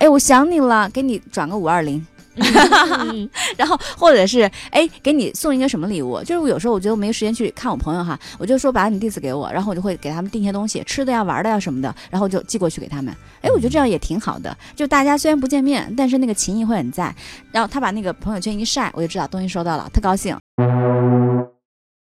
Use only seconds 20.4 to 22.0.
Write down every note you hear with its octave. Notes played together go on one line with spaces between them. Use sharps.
B2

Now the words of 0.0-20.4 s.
哎，我想你了，给你转个五二零。嗯 然后或者是哎，给你送一个什么礼物？就是我有时候我觉得我没时间去看我朋友哈，我就说把你地址给我，然后我就会给他们订些东西，吃的呀、玩的呀什么的，然后就寄过去给他们。哎，我觉得这样也挺好的，就大家虽然不见面，但是那个情谊会很在。然后他把那个朋友圈一晒，我就知道东西收到了，特高兴。